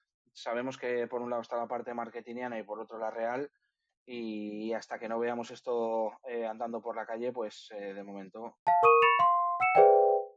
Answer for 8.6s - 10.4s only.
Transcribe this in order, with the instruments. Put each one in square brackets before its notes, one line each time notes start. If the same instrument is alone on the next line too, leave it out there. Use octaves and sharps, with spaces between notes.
[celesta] F5 A5
A#4 C#6 D#6 D#7
B5 C#6 A6 C#7 E7 F7
F5 C6
F#5 E6 C#7 E7
G#4 B4 C5 D5 E5 G5